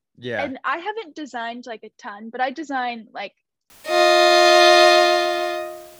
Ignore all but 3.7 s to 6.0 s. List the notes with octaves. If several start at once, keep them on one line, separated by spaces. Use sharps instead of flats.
F4 D#5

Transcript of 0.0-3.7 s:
yeah And I haven't designed like a ton, but I design like